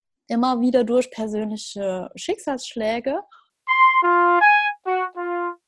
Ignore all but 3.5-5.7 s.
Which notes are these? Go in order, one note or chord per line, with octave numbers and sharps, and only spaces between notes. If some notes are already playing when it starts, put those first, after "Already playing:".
C6
F4
G#5
F#4
F4